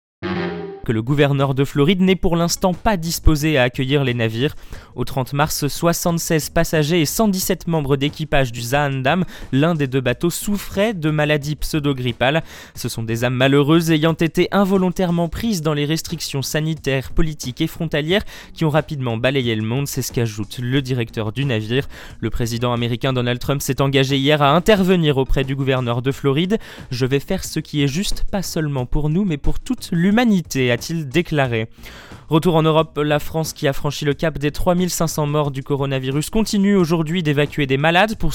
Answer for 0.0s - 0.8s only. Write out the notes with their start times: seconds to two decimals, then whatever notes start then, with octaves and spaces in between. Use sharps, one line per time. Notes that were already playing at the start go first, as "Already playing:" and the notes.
0.23 F#2 F4
0.35 F2 G4
0.48 G#4
0.59 G4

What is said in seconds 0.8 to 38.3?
que le gouverneur de Floride n'est pour l'instant pas disposé à accueillir les navires. Au 30 mars, 76 passagers et 117 membres d'équipage du Zaandam, l'un des deux bateaux, souffraient de maladies pseudo-grippales. Ce sont des âmes malheureuses ayant été involontairement prises dans les restrictions sanitaires, politiques et frontalières qui ont rapidement balayé le monde, c'est ce qu'ajoute le directeur du navire. Le président américain Donald Trump s'est engagé hier à intervenir auprès du gouverneur de Floride. Je vais faire ce qui est juste, pas seulement pour nous, mais pour toute l'humanité, a-t-il déclaré. Retour en Europe, la France qui a franchi le cap des 3500 morts du coronavirus continue aujourd'hui d'évacuer des malades pour